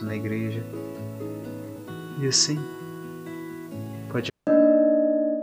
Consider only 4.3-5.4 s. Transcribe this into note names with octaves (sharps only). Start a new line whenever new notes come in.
A#3 D4 D#4 D5 D#5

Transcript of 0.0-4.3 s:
na igreja. E assim, pode